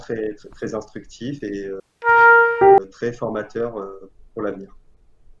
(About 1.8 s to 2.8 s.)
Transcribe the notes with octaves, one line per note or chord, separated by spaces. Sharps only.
A#4
G4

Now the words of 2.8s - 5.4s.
très formateur pour l'avenir.